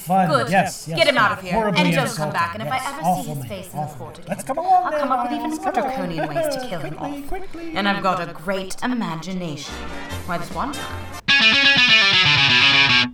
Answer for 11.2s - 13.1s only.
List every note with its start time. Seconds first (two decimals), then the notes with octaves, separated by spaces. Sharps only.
11.30 C#4
11.42 A3
11.54 C#4
11.65 C#4
11.78 B3
11.90 A3
12.02 G3
12.13 F#3
12.26 D3
12.38 C#3
12.50 B2
12.61 C#3
12.74 C#3
12.89 B2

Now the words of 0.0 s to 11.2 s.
fun. Good. Yes, yes. Get him out of here. Horribly And don't come back. And if I ever awful see his man, face in the court again, Let's come along I'll now, come up with even more on. draconian ways to kill him off. quickly. And I've got a great imagination. Why, this one time,